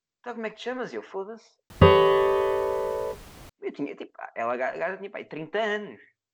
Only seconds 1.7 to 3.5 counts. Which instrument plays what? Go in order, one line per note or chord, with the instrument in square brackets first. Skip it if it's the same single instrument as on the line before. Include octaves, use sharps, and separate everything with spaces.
[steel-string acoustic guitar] G4 A4 B4 C#5 D#5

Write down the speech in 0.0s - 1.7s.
tá, como é que te chamas? E eu, foda-se.